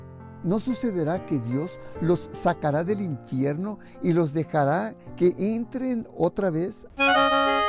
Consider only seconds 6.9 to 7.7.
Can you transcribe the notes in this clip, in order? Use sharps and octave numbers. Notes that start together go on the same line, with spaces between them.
C#4 G#5
F#5
C#4 D#5
C#4
G#4